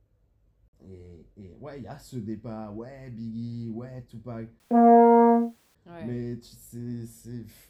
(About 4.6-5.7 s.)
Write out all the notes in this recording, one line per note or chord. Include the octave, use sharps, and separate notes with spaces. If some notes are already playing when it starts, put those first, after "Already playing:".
A#3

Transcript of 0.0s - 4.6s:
Et, et ouais, il y a ce débat, ouais, Biggie, ouais, Tupac.